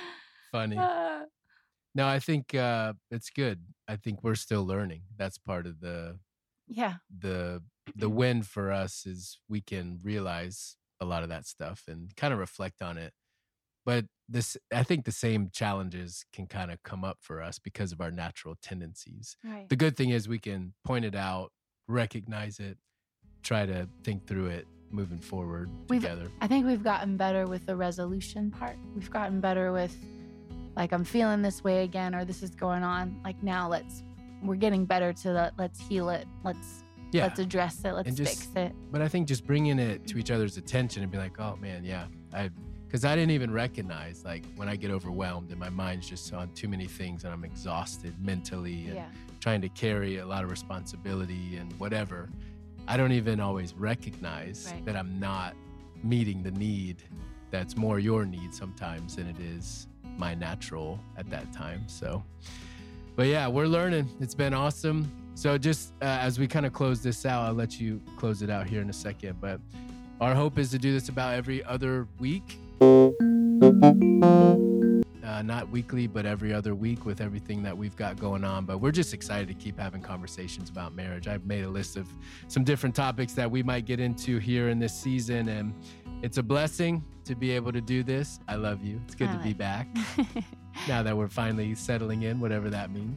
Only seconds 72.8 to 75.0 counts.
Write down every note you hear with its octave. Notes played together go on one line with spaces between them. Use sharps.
C3 A#4
A#3
C3 G3
D3
F4
F3
A#4
A#3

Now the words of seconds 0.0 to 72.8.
funny Uh, No, I think uh, it's good. I think we're still learning. That's part of the yeah. the the win for us is we can realize a lot of that stuff and kind of reflect on it. But this, I think, the same challenges can kind of come up for us because of our natural tendencies. Right. The good thing is we can point it out, recognize it, try to think through it moving forward We've- together. I think we've gotten better with the resolution part. We've gotten better with like I'm feeling this way again or this is going on. Like now let's we're getting better to the let's heal it. Let's Yeah. let's address it. Let's just- fix it. but I think just bringing it to each other's attention and be like, oh man, yeah, I, because I didn't even recognize like when I get overwhelmed and my mind's just on too many things and I'm exhausted mentally and Yeah. trying to carry a lot of responsibility and whatever. I don't even always recognize Right. that I'm not meeting the need that's more your need sometimes than it is my natural at that time. So, but yeah, we're learning. It's been awesome. So just uh, as we kind of close this out, I'll let you close it out here in a second. But our hope is to do this about every other week